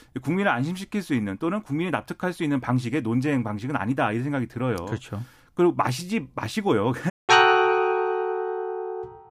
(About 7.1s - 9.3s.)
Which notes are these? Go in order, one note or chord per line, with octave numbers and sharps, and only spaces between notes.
F#4 A4 G5 A#5 D#6 F#6